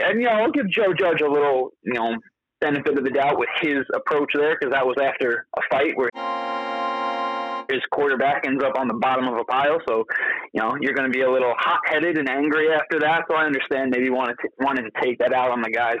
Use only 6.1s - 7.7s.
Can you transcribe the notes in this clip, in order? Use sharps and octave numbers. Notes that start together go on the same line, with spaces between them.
A#3 C4 C#4 F4 A#5 C6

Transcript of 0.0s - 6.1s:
And you know, I'll give Joe Judge a little, you know, benefit of the doubt with his approach there because that was after a fight where